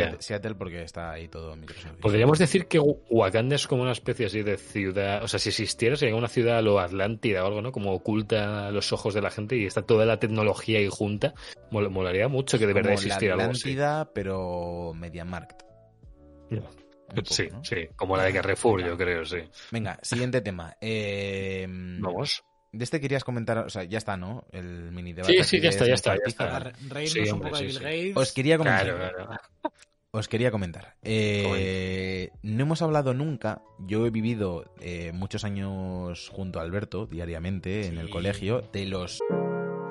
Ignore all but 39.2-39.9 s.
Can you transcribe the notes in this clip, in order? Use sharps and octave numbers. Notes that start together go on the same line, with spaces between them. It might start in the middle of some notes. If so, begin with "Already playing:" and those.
Already playing: G#4 A#4
C#3 F3 G#3 C#4